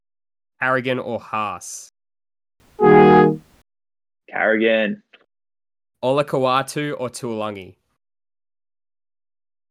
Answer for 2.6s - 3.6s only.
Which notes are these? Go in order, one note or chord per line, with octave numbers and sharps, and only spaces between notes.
D#3 G3 A#3 F#4 G#4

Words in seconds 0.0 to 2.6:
Carrigan or Haas?